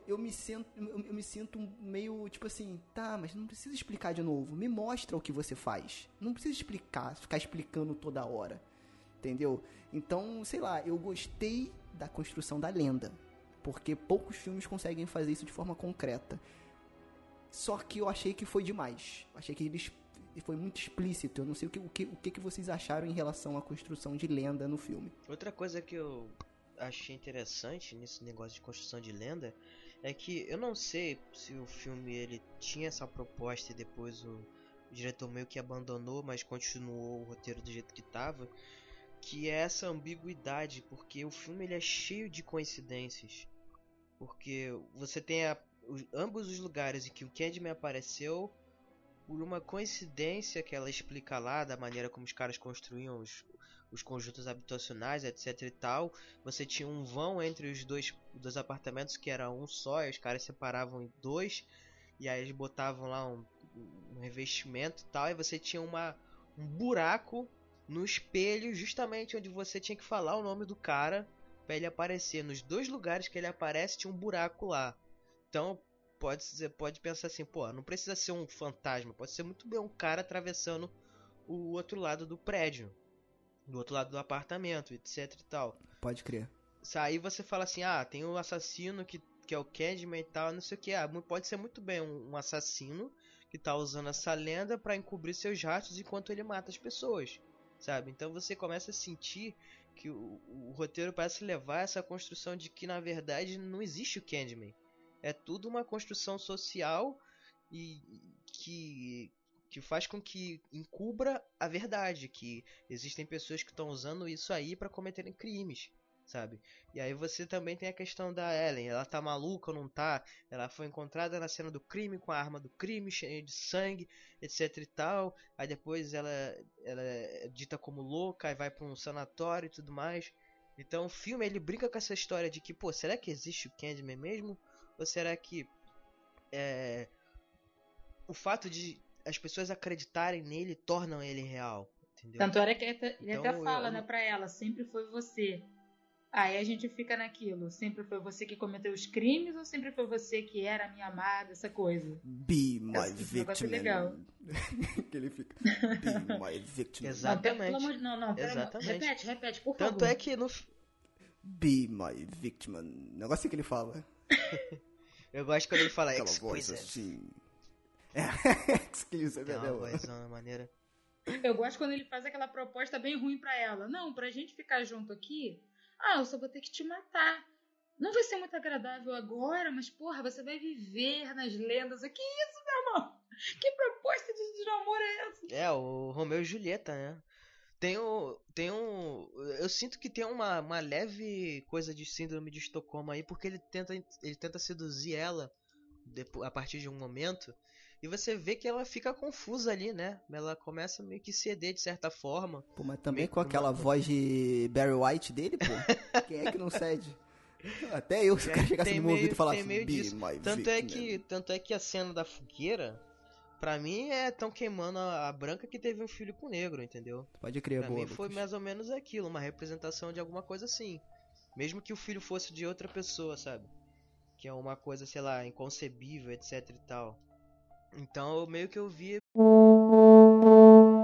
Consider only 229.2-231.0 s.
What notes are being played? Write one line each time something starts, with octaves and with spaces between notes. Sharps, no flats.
A3
A3
A3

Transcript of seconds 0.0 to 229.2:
eu me sinto, eu, me sinto meio tipo assim, tá, mas não precisa explicar de novo. Me mostra o que você faz. Não precisa explicar, ficar explicando toda hora. Entendeu? Então, sei lá, eu gostei da construção da lenda. Porque poucos filmes conseguem fazer isso de forma concreta. Só que eu achei que foi demais. Achei que eles foi muito explícito. Eu não sei o que, o que, o que vocês acharam em relação à construção de lenda no filme. Outra coisa que eu achei interessante nesse negócio de construção de lenda é que eu não sei se o filme ele tinha essa proposta e depois o, diretor meio que abandonou, mas continuou o roteiro do jeito que estava, que é essa ambiguidade, porque o filme ele é cheio de coincidências. Porque você tem a- os- ambos os lugares em que o Candyman apareceu, por uma coincidência que ela explica lá, da maneira como os caras construíam os, os conjuntos habitacionais, etc e tal, você tinha um vão entre os dois, dois apartamentos que era um só, e os caras separavam em dois, e aí eles botavam lá um, um revestimento e tal, e você tinha uma, um buraco no espelho, justamente onde você tinha que falar o nome do cara pra ele aparecer. Nos dois lugares que ele aparece tinha um buraco lá. Então pode você pode pensar assim, pô, não precisa ser um fantasma, pode ser muito bem um cara atravessando o outro lado do prédio, do outro lado do apartamento, etc e tal. Pode crer. Aí você fala assim, ah, tem um assassino que, que é o Candyman e tal, não sei o que. Ah, pode ser muito bem um, um assassino que tá usando essa lenda pra encobrir seus rastros enquanto ele mata as pessoas, sabe? Então você começa a sentir que o, o roteiro parece levar essa construção de que na verdade não existe o Candyman. É tudo uma construção social e que que faz com que encubra a verdade, que existem pessoas que estão usando isso aí pra cometerem crimes, sabe? E aí você também tem a questão da Ellen, ela tá maluca ou não tá? Ela foi encontrada na cena do crime com a arma do crime, cheia de sangue, etc e tal. Aí depois ela, ela é dita como louca e vai pra um sanatório e tudo mais. Então o filme ele brinca com essa história de que, pô, será que existe o Candyman mesmo? Ou será que é, o fato de as pessoas acreditarem nele tornam ele real? Entendeu? Tanto era que ele até, ele Então, até fala, eu- né, pra ela, sempre foi você. Aí a gente fica naquilo, sempre foi você que cometeu os crimes ou sempre foi você que era a minha amada, essa coisa? Be my Esse negócio victim. é legal. que ele fica. Be my victim. Exatamente. Não, pelo não, não, Exatamente. repete, repete, por Tanto favor. é que no, Be my victim. Negócio que ele fala. eu gosto quando ele fala Aquela voz exquisite. assim. É, exquisite, é uma verdade. vozona maneira. Eu gosto quando ele faz aquela proposta bem ruim pra ela. Não, pra gente ficar junto aqui, ah, eu só vou ter que te matar. Não vai ser muito agradável agora, mas porra, você vai viver nas lendas. Que isso, meu irmão? Que proposta de, namoro é essa? É, o Romeu e Julieta, né? Tem um. Tem um. Eu sinto que tem uma, uma leve coisa de síndrome de Estocolmo aí, porque ele tenta, ele tenta seduzir ela a partir de um momento. E você vê que ela fica confusa ali, né? Ela começa meio que ceder de certa forma. Pô, mas também Meio com que aquela uma- voz de Barry White dele, pô. Quem é que não cede? Até eu, se o cara chegasse no meu ouvido e falasse, meio disso. Tanto é, victim. que, tanto é que a cena da fogueira, pra mim, é tão queimando a, a branca que teve um filho com o negro, entendeu? Pode crer, Pra boa, mim foi Lucas. mais ou menos aquilo, uma representação de alguma coisa assim. Mesmo que o filho fosse de outra pessoa, sabe? Que é uma coisa, sei lá, inconcebível, etc e tal. Então, meio que eu vi